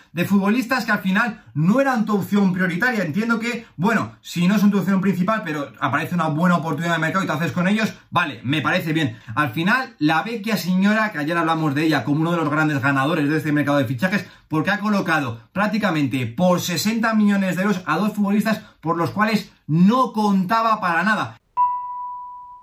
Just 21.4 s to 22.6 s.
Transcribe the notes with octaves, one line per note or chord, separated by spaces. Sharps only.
B5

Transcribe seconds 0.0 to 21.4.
de futbolistas que al final no eran tu opción prioritaria. Entiendo que, bueno, si no son tu opción principal, pero aparece una buena oportunidad de mercado y te haces con ellos, vale, me parece bien. Al final, la vecchia señora, que ayer hablamos de ella como uno de los grandes ganadores de este mercado de fichajes, porque ha colocado prácticamente por 60 millones de euros a dos futbolistas por los cuales no contaba para nada.